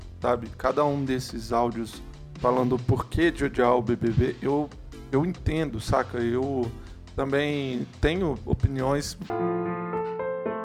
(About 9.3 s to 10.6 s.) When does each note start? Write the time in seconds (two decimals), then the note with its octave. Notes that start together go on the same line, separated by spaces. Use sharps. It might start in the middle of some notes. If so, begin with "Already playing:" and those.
Already playing: A2 F4
9.39 F3
9.66 F3
9.93 A4
10.19 C5
10.46 A3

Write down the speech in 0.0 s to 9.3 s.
sabe? Cada um desses áudios falando o porquê de odiar o BBB, eu, eu entendo, saca? Eu também tenho opiniões